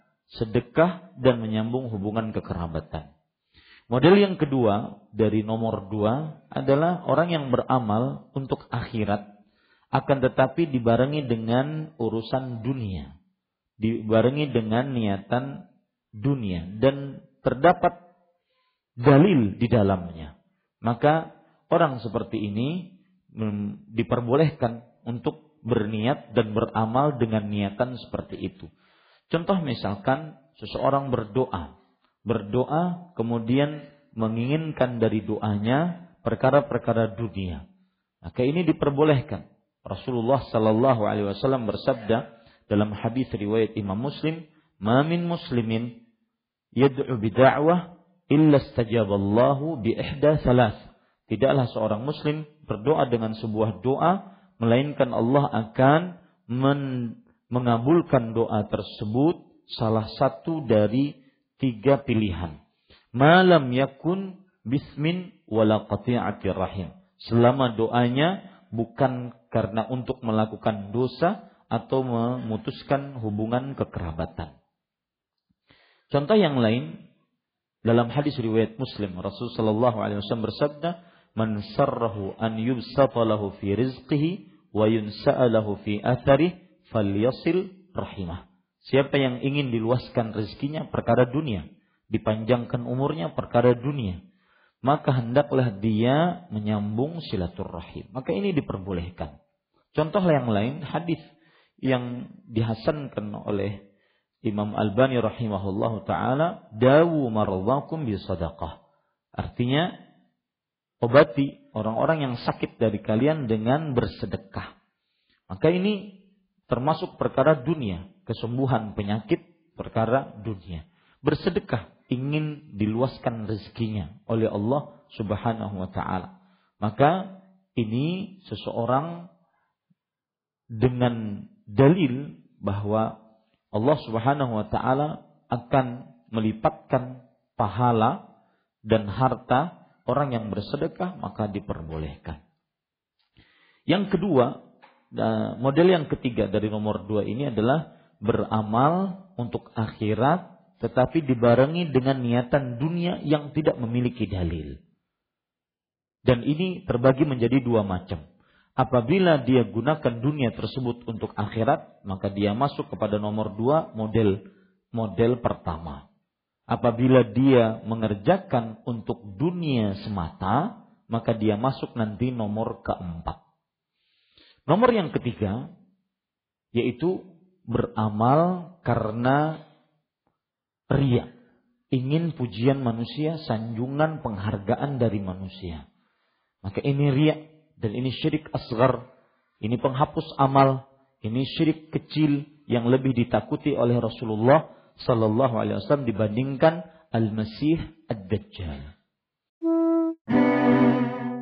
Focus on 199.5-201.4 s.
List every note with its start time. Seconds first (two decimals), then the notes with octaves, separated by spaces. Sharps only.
199.62 E4
200.31 C3 B3 D4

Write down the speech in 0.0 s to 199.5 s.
sedekah dan menyambung hubungan kekerabatan. Model yang kedua dari nomor dua adalah orang yang beramal untuk akhirat akan tetapi dibarengi dengan urusan dunia. Dibarengi dengan niatan dunia dan terdapat dalil di dalamnya. Maka orang seperti ini diperbolehkan untuk berniat dan beramal dengan niatan seperti itu. Contoh misalkan seseorang berdoa berdoa kemudian menginginkan dari doanya perkara-perkara dunia. Maka ini diperbolehkan. Rasulullah Sallallahu Alaihi Wasallam bersabda dalam hadis riwayat Imam Muslim, "Mamin muslimin yad'u bid'awah illa istajaballahu bi ihda salas." Tidaklah seorang muslim berdoa dengan sebuah doa melainkan Allah akan men mengabulkan doa tersebut salah satu dari tiga pilihan. Malam yakun bismin wala qati'atir rahim. Selama doanya bukan karena untuk melakukan dosa atau memutuskan hubungan kekerabatan. Contoh yang lain dalam hadis riwayat Muslim Rasul sallallahu alaihi wasallam bersabda, "Man sarrahu an yubsata lahu fi rizqihi wa yunsa'alahu fi atharihi falyasil rahimah." Siapa yang ingin diluaskan rezekinya perkara dunia, dipanjangkan umurnya perkara dunia, maka hendaklah dia menyambung silaturahim. Maka ini diperbolehkan. Contoh yang lain hadis yang dihasankan oleh Imam Albani rahimahullah taala, dawu marzakum bi sadaqah. Artinya obati orang-orang yang sakit dari kalian dengan bersedekah. Maka ini termasuk perkara dunia kesembuhan penyakit perkara dunia. Bersedekah ingin diluaskan rezekinya oleh Allah Subhanahu wa taala. Maka ini seseorang dengan dalil bahwa Allah Subhanahu wa taala akan melipatkan pahala dan harta orang yang bersedekah maka diperbolehkan. Yang kedua, model yang ketiga dari nomor dua ini adalah beramal untuk akhirat tetapi dibarengi dengan niatan dunia yang tidak memiliki dalil. Dan ini terbagi menjadi dua macam. Apabila dia gunakan dunia tersebut untuk akhirat, maka dia masuk kepada nomor dua model model pertama. Apabila dia mengerjakan untuk dunia semata, maka dia masuk nanti nomor keempat. Nomor yang ketiga, yaitu beramal karena ria. Ingin pujian manusia, sanjungan penghargaan dari manusia. Maka ini ria dan ini syirik asgar. Ini penghapus amal. Ini syirik kecil yang lebih ditakuti oleh Rasulullah Sallallahu Alaihi Wasallam dibandingkan Al-Masih Ad-Dajjal.